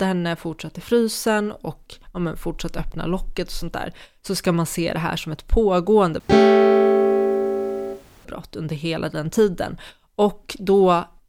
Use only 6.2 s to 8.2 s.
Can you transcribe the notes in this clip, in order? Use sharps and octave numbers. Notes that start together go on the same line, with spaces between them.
A3 C#4 G4